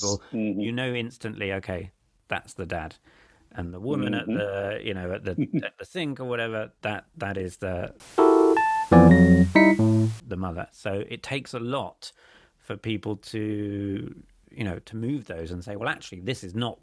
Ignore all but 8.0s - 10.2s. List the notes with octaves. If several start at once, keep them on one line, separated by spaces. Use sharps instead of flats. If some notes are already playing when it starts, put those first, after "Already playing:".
E4 F#4 G4 A4 A#4
A5
F2 E3 F3 B3 D5 G#5
F2 F#3 A#6
G3 D#4 E4 B6 C#7
A2